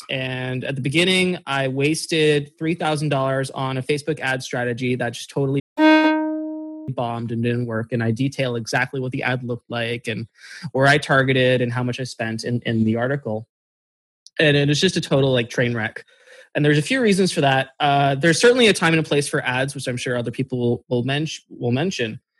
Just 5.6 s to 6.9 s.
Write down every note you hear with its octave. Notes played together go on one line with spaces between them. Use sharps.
D#4